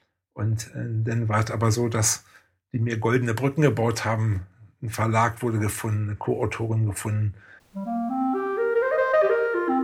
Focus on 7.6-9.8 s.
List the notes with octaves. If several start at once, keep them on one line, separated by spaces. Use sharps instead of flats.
G3
A#3
C4
G4
A#4
A#4
C5
D#5
C5
D#5
G4
A#4
F4
C4